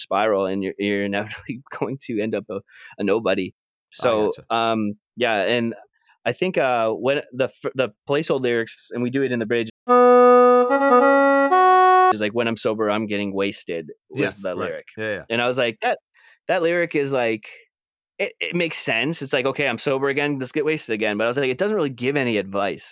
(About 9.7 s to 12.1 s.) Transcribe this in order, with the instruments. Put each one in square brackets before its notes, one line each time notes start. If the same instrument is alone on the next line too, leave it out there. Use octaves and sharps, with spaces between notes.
[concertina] B3
C#4
C#4
B3
C#4
F#4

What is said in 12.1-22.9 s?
is like when I'm sober, I'm getting wasted. Was yes the right. lyric yeah yeah and I was like, that that lyric is like it, it makes sense. It's like, okay, I'm sober again, let's get wasted again. But I was like, it doesn't really give any advice.